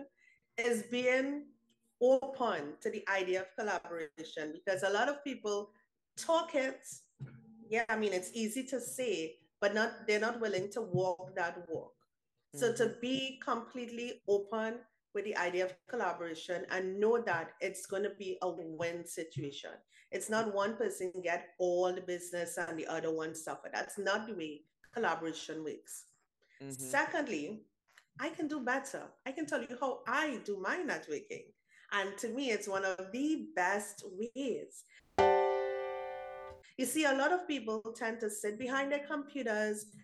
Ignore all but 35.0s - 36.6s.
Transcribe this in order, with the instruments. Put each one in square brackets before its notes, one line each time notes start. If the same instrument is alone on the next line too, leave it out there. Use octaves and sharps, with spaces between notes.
[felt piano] G4 C5 D5 F#5 A5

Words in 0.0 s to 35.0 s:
is being open to the idea of collaboration because a lot of people talk it. Yeah, I mean, it's easy to say, but not they're not willing to walk that walk. Mm-hmm. So to mm-hmm. be completely open with the idea of collaboration and know that it's going to be a win situation. It's not one person get all the business and the other one suffer. That's not the way collaboration works. Mm-hmm. Secondly, I can do better. I can tell you how I do my networking. And to me, it's one of the best ways.